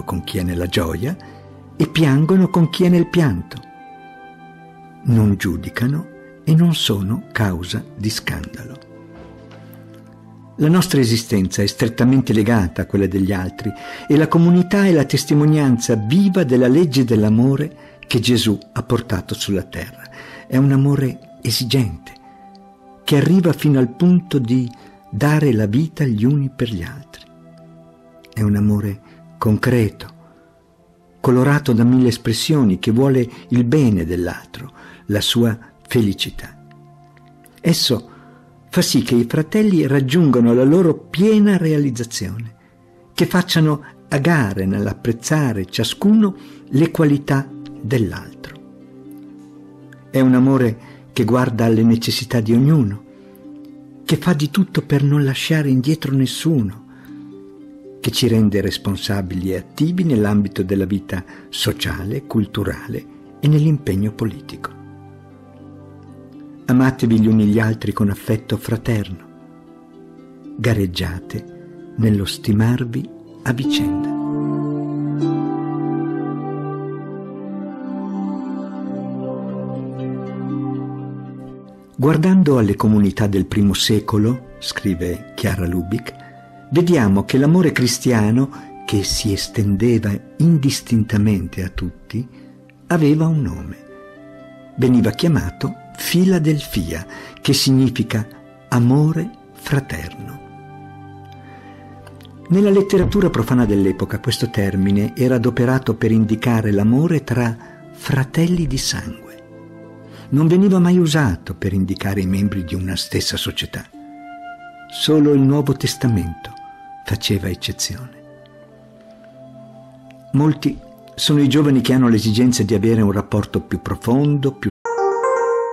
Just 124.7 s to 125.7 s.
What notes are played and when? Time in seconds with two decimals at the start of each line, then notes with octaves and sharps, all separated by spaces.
124.85 A#4
124.98 G4
125.11 A#4
125.23 C5
125.36 A#4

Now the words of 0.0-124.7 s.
con chi è nella gioia e piangono con chi è nel pianto. Non giudicano e non sono causa di scandalo. La nostra esistenza è strettamente legata a quella degli altri e la comunità è la testimonianza viva della legge dell'amore che Gesù ha portato sulla terra. È un amore esigente, che arriva fino al punto di dare la vita gli uni per gli altri. È un amore concreto, colorato da mille espressioni, che vuole il bene dell'altro, la sua felicità. Esso fa sì che i fratelli raggiungano la loro piena realizzazione, che facciano a gare nell'apprezzare ciascuno le qualità dell'altro. È un amore che guarda alle necessità di ognuno, che fa di tutto per non lasciare indietro nessuno, che ci rende responsabili e attivi nell'ambito della vita sociale, culturale e nell'impegno politico. Amatevi gli uni gli altri con affetto fraterno. Gareggiate nello stimarvi a vicenda. Guardando alle comunità del primo secolo, scrive Chiara Lubick, vediamo che l'amore cristiano, che si estendeva indistintamente a tutti, aveva un nome. Veniva chiamato Filadelfia, che significa amore fraterno. Nella letteratura profana dell'epoca questo termine era adoperato per indicare l'amore tra fratelli di sangue. Non veniva mai usato per indicare i membri di una stessa società. Solo il Nuovo Testamento faceva eccezione. Molti sono i giovani che hanno l'esigenza di avere un rapporto più profondo, più